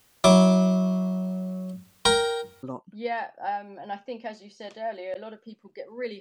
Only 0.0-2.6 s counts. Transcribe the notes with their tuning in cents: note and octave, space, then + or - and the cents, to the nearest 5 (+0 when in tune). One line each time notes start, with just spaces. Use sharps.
F#3 +0 E4 -25 D6 +0
A#4 +0 G5 -5 A#5 +15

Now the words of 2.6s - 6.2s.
lot? Yeah um, and i think as you said earlier a lot of people get really